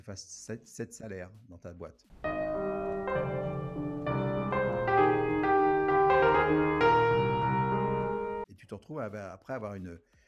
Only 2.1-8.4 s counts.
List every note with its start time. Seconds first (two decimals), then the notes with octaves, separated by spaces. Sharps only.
2.24 G#1 D#5
2.54 G3
2.85 G3
3.07 C5
3.15 F1 D5
3.45 F1
3.76 D3
4.07 C2 D5
4.37 G#3
4.52 C5
4.67 A#2
4.88 G4
4.97 D#3 G#4
5.28 D#3
5.43 G4
5.59 D#3
5.88 D#2 G4
6.10 C5
6.20 D#2 A#4
6.34 G#4
6.50 D#3
6.81 A#2 A#4
7.10 C2
7.41 C2
7.72 G#3
8.01 G#3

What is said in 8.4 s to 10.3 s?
Et tu te retrouves à- après avoir une,